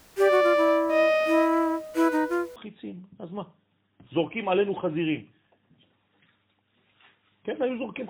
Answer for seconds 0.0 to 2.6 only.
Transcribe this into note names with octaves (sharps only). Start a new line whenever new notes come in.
G4 D5
F#4
F4
E4
D#5
E4
E4 B4
D#4
F4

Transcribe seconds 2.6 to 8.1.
חיצים, אז מה? זורקים עלינו חזירים. כן, היו זורקים